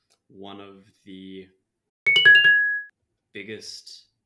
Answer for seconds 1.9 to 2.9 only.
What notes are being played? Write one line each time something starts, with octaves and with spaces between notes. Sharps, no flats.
C#7
F#7
G#6
F7
G#6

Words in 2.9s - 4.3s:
biggest